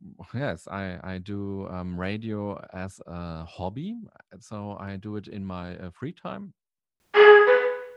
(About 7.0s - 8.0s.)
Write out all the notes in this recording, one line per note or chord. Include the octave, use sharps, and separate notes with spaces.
G#4
B4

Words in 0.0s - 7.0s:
yes, I, I do um, radio as a hobby. So I do it in my uh, free time